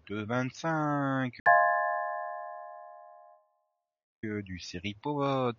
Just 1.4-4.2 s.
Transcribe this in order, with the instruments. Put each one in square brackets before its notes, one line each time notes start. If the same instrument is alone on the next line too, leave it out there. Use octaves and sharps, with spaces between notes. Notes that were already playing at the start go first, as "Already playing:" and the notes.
[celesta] D#5 F5 G#5 C6 G#6 A6